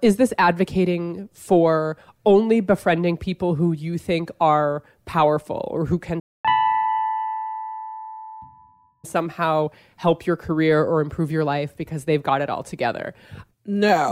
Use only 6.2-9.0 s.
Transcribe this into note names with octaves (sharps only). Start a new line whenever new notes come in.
A5 B5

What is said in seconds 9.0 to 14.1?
somehow help your career or improve your life because they've got it all together?" No.